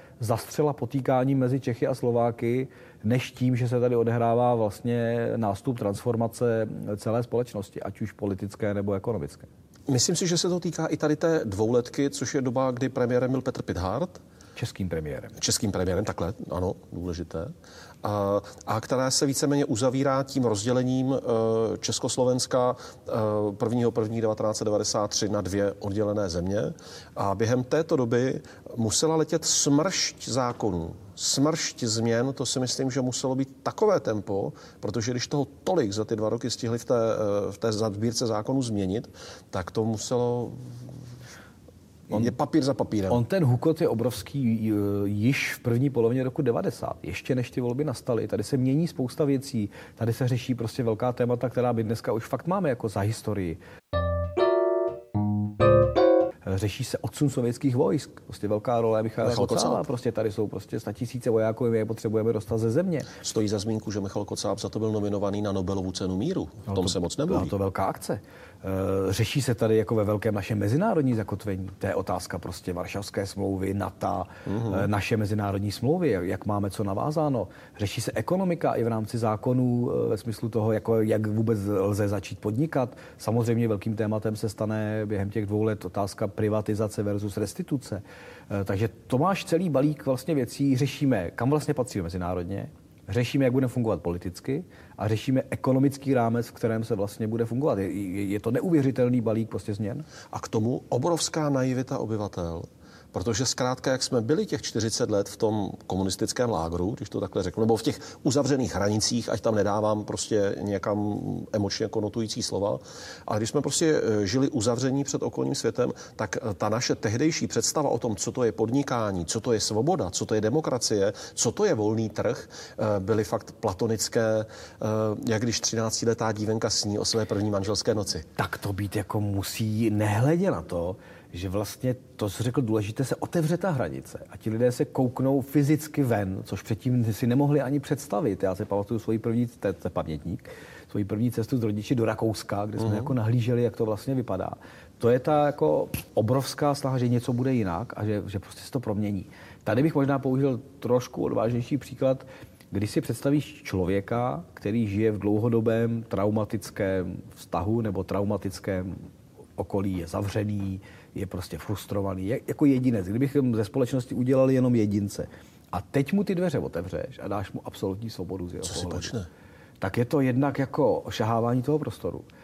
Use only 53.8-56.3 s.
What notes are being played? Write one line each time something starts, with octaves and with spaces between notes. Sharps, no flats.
F2 D5
F4 F#4 A#4 D5 E5
G#2
C#2 A2 F4 C5 D5 D#6
E4 F#4 C5 C#5 F5 F#5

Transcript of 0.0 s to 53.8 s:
zastřela potýkáním mezi Čechy a Slováky, než tím, že se tady odehrává vlastně nástup transformace celé společnosti, ať už politické nebo ekonomické. Myslím si, že se to týká i tady té dvouletky, což je doba, kdy premiérem byl Petr Pithart Českým premiérem. Českým premiérem, takhle, ano, důležité. A, a která se víceméně uzavírá tím rozdělením e, Československa e, 1. 1. 1993 na dvě oddělené země. A během této doby musela letět smršť zákonů, smršť změn, to si myslím, že muselo být takové tempo, protože když toho tolik za ty dva roky stihli v té, e, v té sbírce zákonů změnit, tak to muselo On, je papír za papírem. On ten hukot je obrovský již v první polovině roku 90, ještě než ty volby nastaly. Tady se mění spousta věcí, tady se řeší prostě velká témata, která by dneska už fakt máme jako za historii.